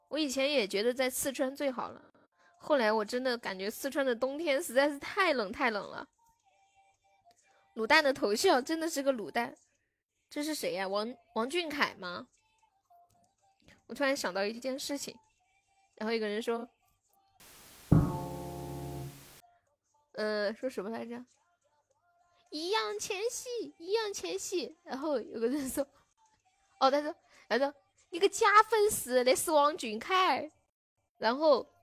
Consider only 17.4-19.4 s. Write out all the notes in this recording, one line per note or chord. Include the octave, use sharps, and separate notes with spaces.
D2 C#3 F3 C#4